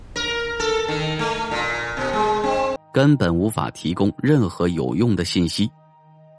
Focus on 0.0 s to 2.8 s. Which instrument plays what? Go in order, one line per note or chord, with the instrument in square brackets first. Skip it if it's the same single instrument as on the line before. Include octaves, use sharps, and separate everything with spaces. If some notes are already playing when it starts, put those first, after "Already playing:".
[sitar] A#4
A4
D#3
A3
A#2
B2
G#3
C4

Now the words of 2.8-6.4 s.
根本无法提供任何有用的信息，